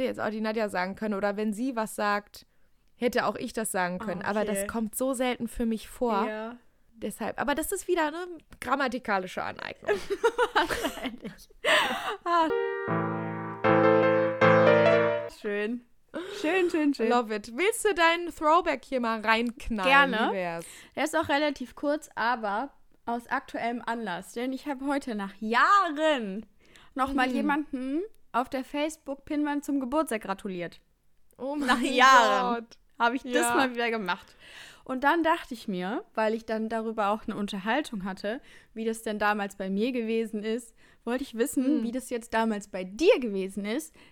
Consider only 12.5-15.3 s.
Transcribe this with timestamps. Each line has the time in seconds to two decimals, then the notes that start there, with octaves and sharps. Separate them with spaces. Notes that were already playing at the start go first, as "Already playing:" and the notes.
Already playing: G4 A#4
12.88 A2 E3
13.64 A2 E3 A4 C5
13.83 A4 C5
14.03 A4 C5
14.41 A2 E3 A4 C5
14.67 A#4 D5
14.86 E5
14.92 A#4 D5